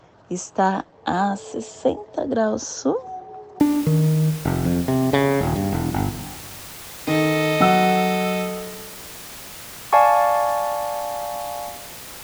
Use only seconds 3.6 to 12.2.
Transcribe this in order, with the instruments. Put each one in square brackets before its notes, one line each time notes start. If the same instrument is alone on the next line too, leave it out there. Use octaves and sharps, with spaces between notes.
[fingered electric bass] D4
D#3
F1
F2
C3
C#3
D#1
G2
E1
G1
[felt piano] D#3 [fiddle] A4 D#5
[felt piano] F#3 F#5 E6
[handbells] D5 F5 G#5 A5 C#6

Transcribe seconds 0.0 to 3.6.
está a 60 graus sul